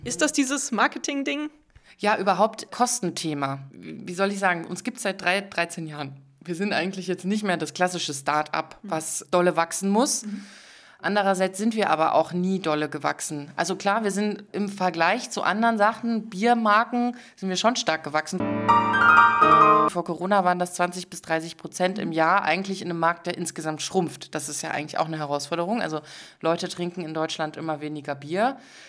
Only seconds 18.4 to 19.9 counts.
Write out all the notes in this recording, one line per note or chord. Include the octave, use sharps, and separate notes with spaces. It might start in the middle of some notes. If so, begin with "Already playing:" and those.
Already playing: A2 G3 D4
A#5 D6
G6
F6
D#6
A#5 D6
D#3 A3 D#4 D#6
D6
C6 D#6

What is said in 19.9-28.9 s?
Vor Corona waren das 20 bis 30 Prozent im Jahr, eigentlich in einem Markt, der insgesamt schrumpft. Das ist ja eigentlich auch eine Herausforderung. Also Leute trinken in Deutschland immer weniger Bier.